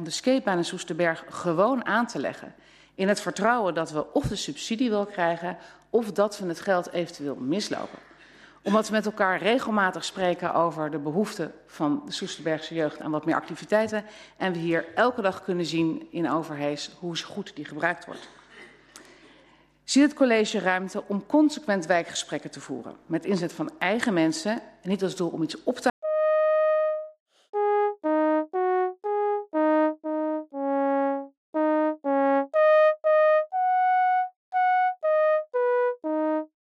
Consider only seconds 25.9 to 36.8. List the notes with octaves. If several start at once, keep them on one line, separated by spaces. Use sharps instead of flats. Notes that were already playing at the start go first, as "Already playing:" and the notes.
D#5
G#4
D#4
F#4
G#4
D#4
D#4
C#4
D#4
C#4
D#5
D#5
F#5
F#5
D#5
B4
D#4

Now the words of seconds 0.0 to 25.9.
de skatebaan in Soesterberg gewoon aan te leggen? In het vertrouwen dat we of de subsidie wil krijgen of dat we het geld eventueel mislopen. Omdat we met elkaar regelmatig spreken over de behoeften van de Soesterbergse jeugd aan wat meer activiteiten. En we hier elke dag kunnen zien in Overhees hoe goed die gebruikt wordt. Ziet het college ruimte om consequent wijkgesprekken te voeren. Met inzet van eigen mensen. En niet als doel om iets op te